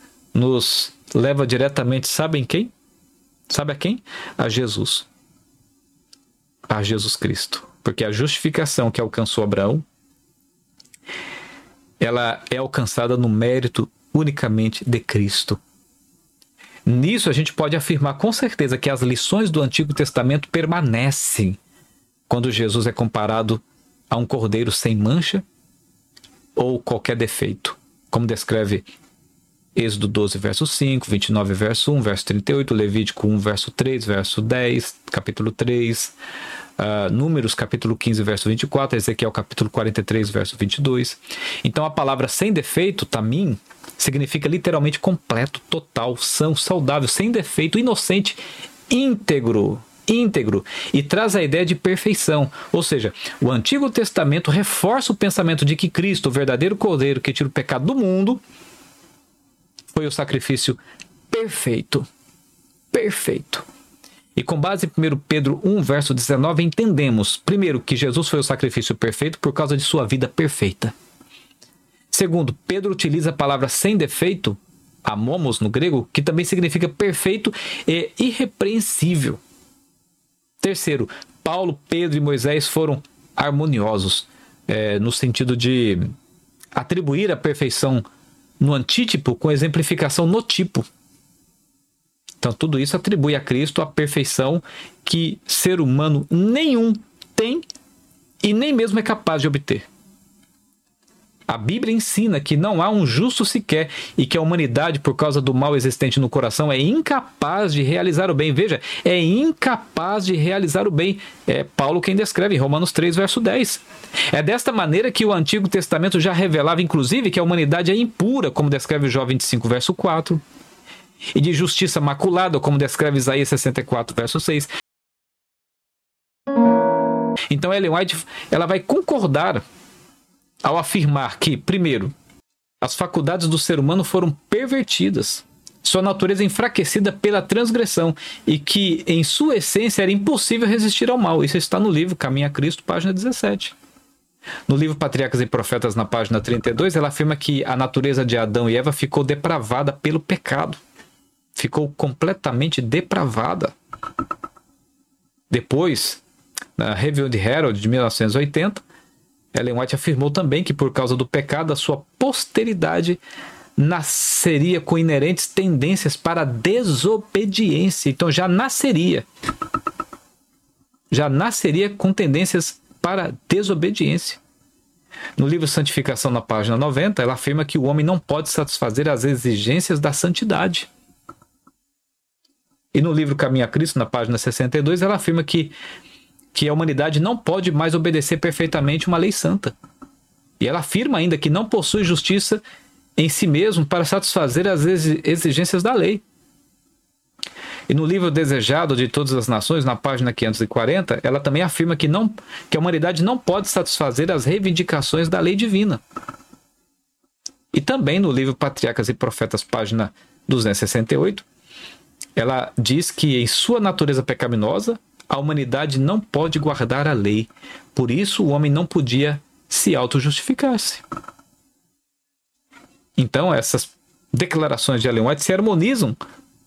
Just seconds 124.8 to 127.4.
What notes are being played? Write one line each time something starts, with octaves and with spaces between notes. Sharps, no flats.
C#4
A#3
E3